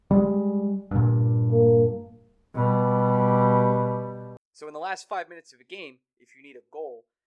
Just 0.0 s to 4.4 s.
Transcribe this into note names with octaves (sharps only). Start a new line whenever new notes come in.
G3 G#3
G2 A#2
A#3
B2 G3